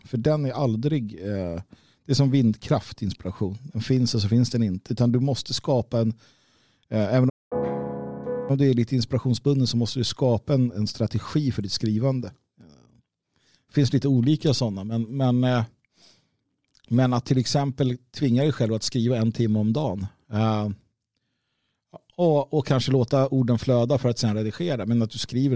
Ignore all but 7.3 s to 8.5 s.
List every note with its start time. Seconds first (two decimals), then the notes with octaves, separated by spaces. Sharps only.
7.52 E2 C#3 F3 G#3 B3
8.26 B3